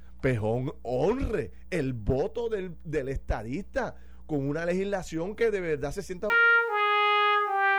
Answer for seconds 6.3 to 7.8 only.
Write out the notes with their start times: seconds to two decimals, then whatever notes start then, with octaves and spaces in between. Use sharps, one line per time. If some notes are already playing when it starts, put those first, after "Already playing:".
Already playing: A#4
6.68 G#4
7.47 G4